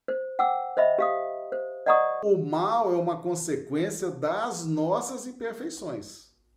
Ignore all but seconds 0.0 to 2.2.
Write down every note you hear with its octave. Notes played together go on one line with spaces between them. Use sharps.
C5
F#5 G5 D6 E6
C5 D#5 E5 B5
G4 F5 D#6
C5
D5 D#5 F#5 A#5 C#6 D#6